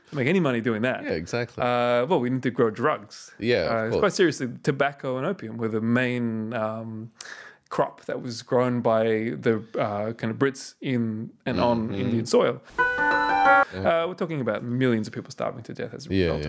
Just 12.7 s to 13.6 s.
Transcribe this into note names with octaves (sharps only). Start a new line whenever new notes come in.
B4
D4
E6
G5
C#4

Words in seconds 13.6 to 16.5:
Uh, we're talking about millions of people starving to death as a result yeah.